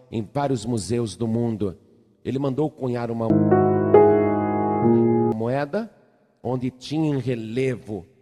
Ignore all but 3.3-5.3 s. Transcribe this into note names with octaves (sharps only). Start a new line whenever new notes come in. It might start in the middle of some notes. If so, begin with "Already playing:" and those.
Already playing: G#2 D#3 E4
F#4
G#4
A#2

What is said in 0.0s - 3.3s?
em vários museus do mundo. Ele mandou cunhar uma